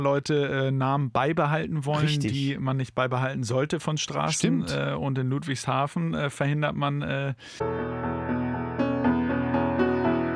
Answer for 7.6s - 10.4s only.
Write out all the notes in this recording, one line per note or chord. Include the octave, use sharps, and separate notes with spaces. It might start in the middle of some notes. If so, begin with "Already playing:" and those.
Already playing: E2 B2 A4 C#5
B2
E2
B2
E2
B2 C#4
E2 B3
B2 C#4
E2 C#4
B2 F#4
E2 E4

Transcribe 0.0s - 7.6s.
Leute äh, Namen beibehalten wollen, Richtig. die man nicht beibehalten sollte von Straßen. Stimmt. Äh, und in Ludwigshafen äh, verhindert man, äh,